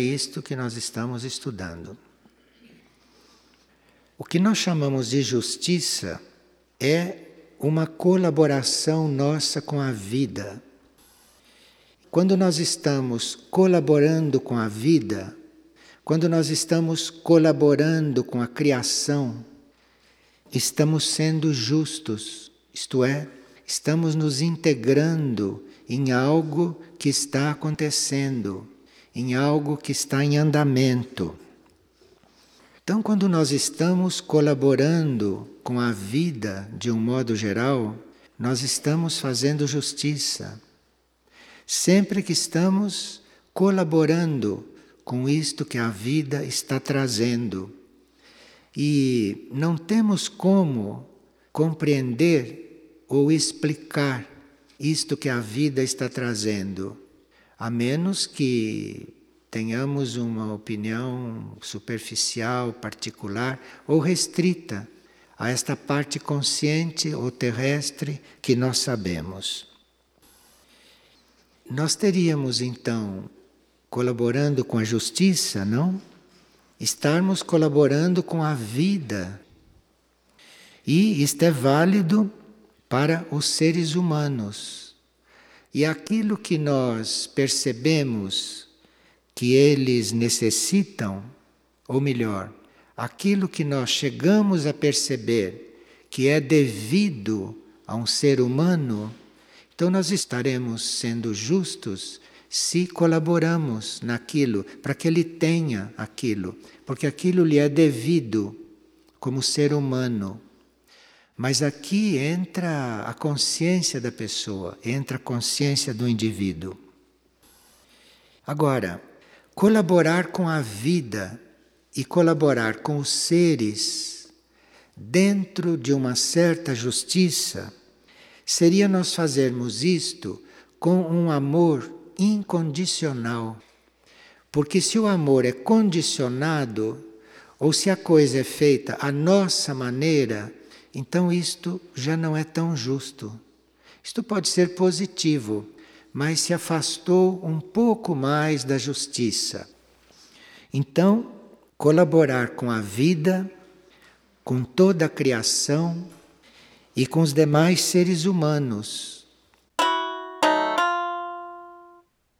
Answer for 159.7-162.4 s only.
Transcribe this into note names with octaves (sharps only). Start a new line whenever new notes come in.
E4 F#4
F#3 A3 D#4
F4